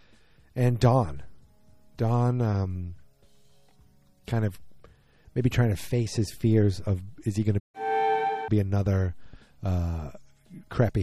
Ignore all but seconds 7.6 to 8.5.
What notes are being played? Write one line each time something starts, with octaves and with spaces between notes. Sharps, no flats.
A4 G5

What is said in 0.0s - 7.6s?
And Don. Don um, kind of maybe trying to face his fears of is he going to